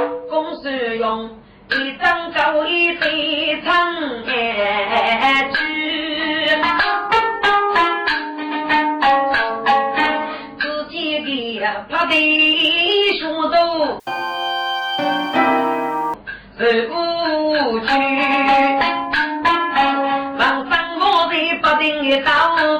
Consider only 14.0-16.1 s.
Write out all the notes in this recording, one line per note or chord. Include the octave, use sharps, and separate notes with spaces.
F3 F4 G5
F#3 D4
D#3 A#3 C4 D#4 E4 G4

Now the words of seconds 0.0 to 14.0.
公孙用一张高一非常安居，自己的怕的胸都